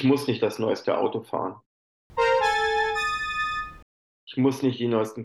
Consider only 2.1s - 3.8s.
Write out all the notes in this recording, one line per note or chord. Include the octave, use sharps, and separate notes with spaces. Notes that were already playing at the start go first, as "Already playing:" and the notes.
A#4 C5 A#5
A4 G#5 A6
D#6 A6 D#7